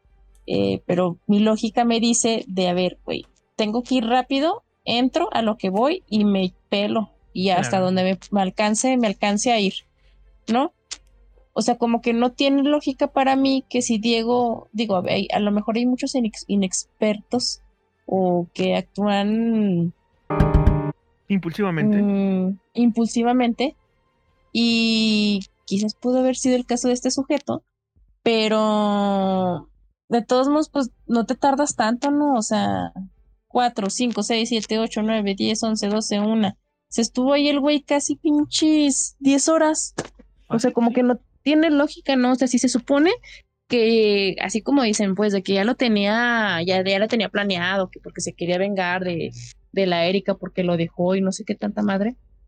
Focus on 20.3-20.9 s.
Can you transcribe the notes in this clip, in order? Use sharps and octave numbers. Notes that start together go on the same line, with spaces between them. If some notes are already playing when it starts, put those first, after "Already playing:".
Already playing: D#3 G3 D4 G#4 D5
D3
D3
D3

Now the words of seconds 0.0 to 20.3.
eh, pero mi lógica me dice de, a ver, güey, tengo que ir rápido, entro a lo que voy y me pelo, y hasta donde me, alcance, me alcance a ir, ¿no? O sea, como que no tiene lógica para mí que si Diego, digo, a, a lo mejor hay muchos inexpertos o que actúan